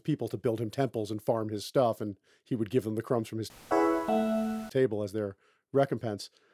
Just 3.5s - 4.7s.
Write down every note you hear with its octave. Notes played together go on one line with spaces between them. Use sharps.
E4 G#4 B4 C#5 E5 F#5
A3 E5 F#5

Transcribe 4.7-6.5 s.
table as their recompense.